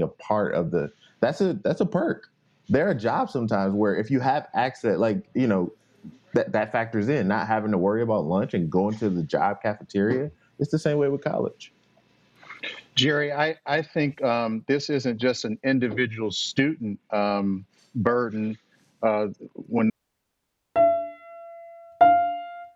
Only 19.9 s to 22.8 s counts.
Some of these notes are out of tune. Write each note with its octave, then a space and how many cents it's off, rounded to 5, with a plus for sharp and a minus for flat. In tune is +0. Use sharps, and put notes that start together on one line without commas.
E5 +40
F5 -5